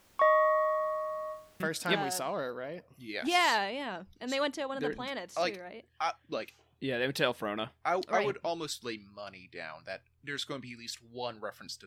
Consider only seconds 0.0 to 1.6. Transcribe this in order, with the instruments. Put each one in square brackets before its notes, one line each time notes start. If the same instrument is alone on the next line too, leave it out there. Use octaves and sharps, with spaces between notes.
[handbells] D#5 C#6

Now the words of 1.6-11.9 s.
first time Yeah. we saw her, right? Yes. Yeah, yeah, and they went to one of the They're- planets like- too, right? I, like Yeah, they would Elphrona. I, I Right. would almost lay money down that there's going to be at least one reference to